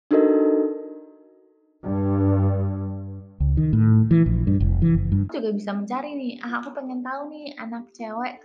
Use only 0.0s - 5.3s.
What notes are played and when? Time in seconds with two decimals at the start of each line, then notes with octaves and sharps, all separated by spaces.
0.11 D4 D#4 F#4 A4 A#4 D#5
1.84 G2
3.40 C#2
3.57 D#3
3.73 A2
4.11 E3
4.26 A#1
4.47 G2
4.60 F1
4.82 E3
4.94 F#1
5.12 G2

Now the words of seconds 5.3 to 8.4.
juga bisa mencari nih, ah aku pengen tahu nih anak cewek